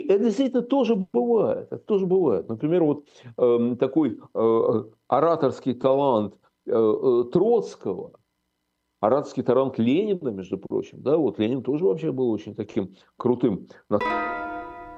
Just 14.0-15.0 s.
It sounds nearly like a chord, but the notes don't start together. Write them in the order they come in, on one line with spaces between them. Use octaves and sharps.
B4 D#4 F4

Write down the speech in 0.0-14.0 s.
это действительно тоже бывает. Это тоже бывает. Например, вот э, такой э, ораторский талант э, э, Троцкого, ораторский талант Ленина, между прочим, да, вот Ленин тоже вообще был очень таким крутым, на